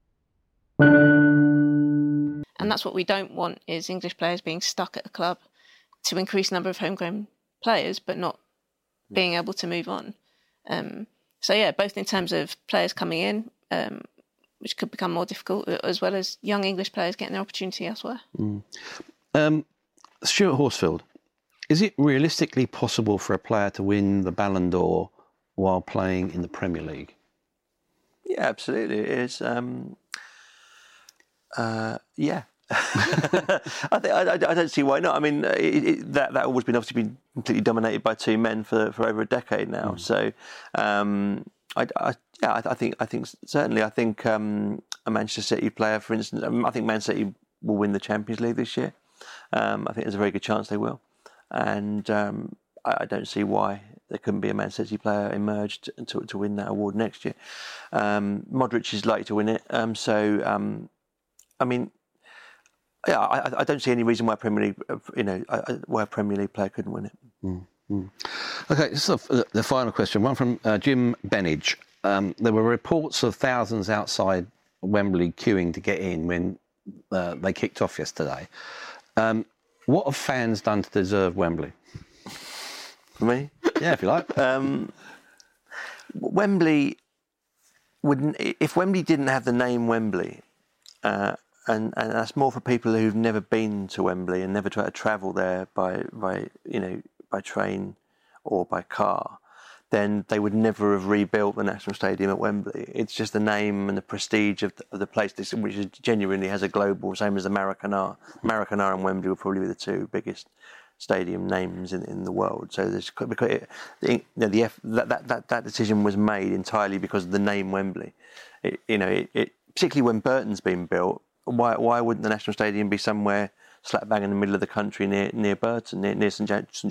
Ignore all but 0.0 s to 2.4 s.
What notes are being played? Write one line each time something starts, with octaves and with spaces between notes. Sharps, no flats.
D3 D4 F#6